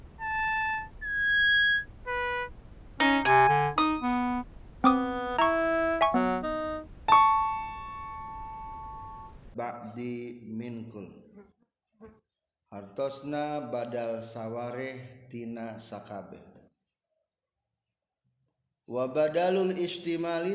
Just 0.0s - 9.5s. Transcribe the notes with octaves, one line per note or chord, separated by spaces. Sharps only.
A5
G#6
B4
C#4 D#4
C3 G#5
D3
D#4 D#6
B3
B3 C4 D6 D#6
E4 A#5 C#6
E5 G#5 C#6
F#3 B3
D#4
A5 C#6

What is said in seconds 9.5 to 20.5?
ba'di min kul hartosna badal sawareh tina sakabe wa badalul istimali